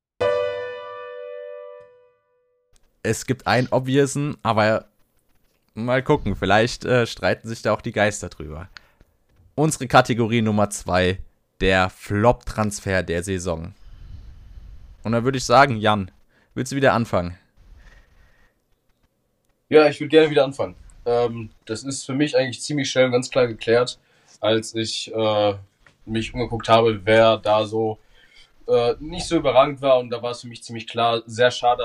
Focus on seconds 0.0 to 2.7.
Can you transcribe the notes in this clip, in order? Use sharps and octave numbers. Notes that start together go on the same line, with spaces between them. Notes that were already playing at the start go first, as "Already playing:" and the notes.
B4 D5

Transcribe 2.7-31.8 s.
es gibt einen obviousen, aber mal gucken, vielleicht äh, streiten sich da auch die Geister drüber. Unsere Kategorie Nummer zwei, der Flop-Transfer der Saison. Und da würde ich sagen, Jan, willst du wieder anfangen? Ja, ich würde gerne wieder anfangen. Ähm, das ist für mich eigentlich ziemlich schnell und ganz klar geklärt, als ich äh, mich umgeguckt habe, wer da so äh, nicht so überragend war und da war es für mich ziemlich klar, sehr schade